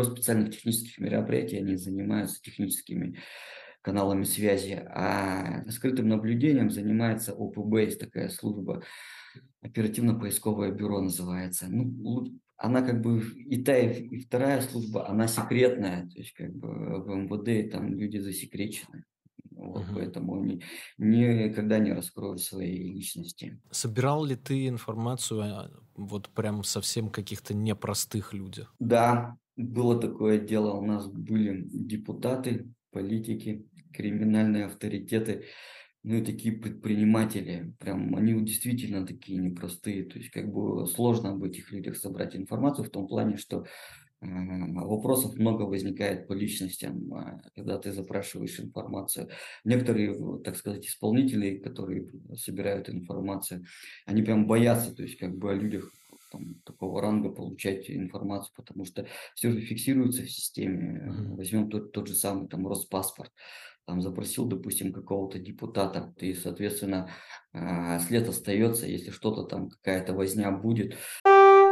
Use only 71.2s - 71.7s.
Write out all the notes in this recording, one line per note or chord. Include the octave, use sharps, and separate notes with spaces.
G4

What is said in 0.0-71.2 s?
специальных технических мероприятий, они занимаются техническими каналами связи, а скрытым наблюдением занимается ОПБ, есть такая служба, оперативно-поисковое бюро называется. Ну, она как бы и та, и вторая служба, она секретная, то есть как бы в МВД там люди засекречены. Вот, угу. Поэтому они никогда не раскроют свои личности. Собирал ли ты информацию вот прям совсем каких-то непростых людях? Да, было такое дело. У нас были депутаты, политики, криминальные авторитеты, ну и такие предприниматели. Прям они действительно такие непростые. То есть как бы сложно об этих людях собрать информацию в том плане, что Вопросов много возникает по личностям, а, когда ты запрашиваешь информацию. Некоторые, так сказать, исполнители, которые собирают информацию, они прям боятся, то есть как бы о людях там, такого ранга получать информацию, потому что все же фиксируется в системе. Mm-hmm. Возьмем тот, тот же самый там Роспаспорт. Там запросил, допустим, какого-то депутата, и, соответственно, а, след остается, если что-то там, какая-то возня будет,